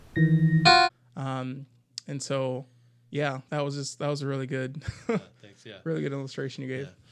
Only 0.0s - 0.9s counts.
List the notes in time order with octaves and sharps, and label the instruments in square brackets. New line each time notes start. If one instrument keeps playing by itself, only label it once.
[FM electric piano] D#3 E3 A#6
[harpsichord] F4 F#4